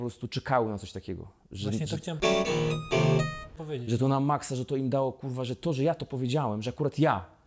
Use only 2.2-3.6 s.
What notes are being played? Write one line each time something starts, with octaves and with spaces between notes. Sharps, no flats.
F#3 G3 A3 C#4
A#1 D#3 B3
D#6
D#2 A2 C3 F3
D#5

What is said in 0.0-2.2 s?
prostu czekały na coś takiego. Że, Właśnie że, to chciałem